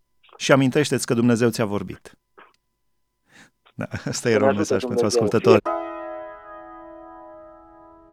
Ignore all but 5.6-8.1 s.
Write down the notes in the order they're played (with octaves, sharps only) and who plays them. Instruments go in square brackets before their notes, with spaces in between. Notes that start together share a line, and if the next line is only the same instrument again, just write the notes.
[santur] E4 G#4 D#5 F#5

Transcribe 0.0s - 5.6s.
și amintește-ți că Dumnezeu ți-a vorbit. Da, asta era un mesaj pentru ascultători.